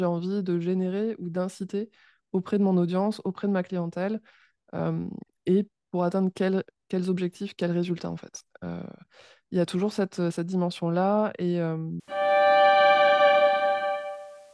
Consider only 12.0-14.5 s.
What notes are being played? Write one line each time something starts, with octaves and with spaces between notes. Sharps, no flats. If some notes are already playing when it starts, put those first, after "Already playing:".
D5 G5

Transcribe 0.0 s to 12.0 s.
envie de générer ou d'inciter auprès de mon audience, auprès de ma clientèle, euh, et pour atteindre quel- quels objectifs, quels résultats en fait. Euh, il y a toujours cette, dimension-là, et, euh,